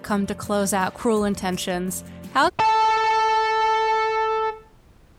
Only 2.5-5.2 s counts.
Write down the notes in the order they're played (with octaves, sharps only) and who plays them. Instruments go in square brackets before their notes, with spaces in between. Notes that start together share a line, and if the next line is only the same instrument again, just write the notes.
[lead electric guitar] A4 A5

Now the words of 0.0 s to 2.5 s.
come to close out Cruel Intentions? How